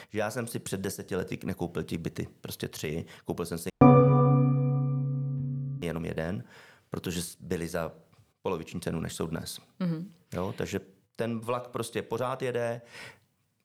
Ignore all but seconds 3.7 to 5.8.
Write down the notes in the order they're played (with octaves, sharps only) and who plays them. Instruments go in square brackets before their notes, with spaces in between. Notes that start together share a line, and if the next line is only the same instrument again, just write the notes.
[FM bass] C#3 [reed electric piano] B3 D6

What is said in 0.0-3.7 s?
Že já jsem si před deseti lety nekoupil ty byty, prostě tři, koupil jsem si